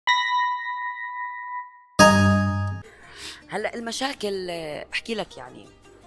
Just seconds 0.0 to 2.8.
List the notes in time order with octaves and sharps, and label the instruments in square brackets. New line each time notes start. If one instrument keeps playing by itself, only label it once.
[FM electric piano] B5 A#6 B6
[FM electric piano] G2 [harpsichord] D#5 G#5 A#5